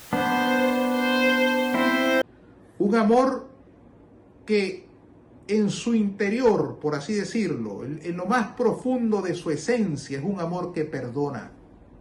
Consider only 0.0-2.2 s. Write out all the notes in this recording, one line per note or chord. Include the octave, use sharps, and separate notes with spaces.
B3 D4 C5
C5
C4 E4 C5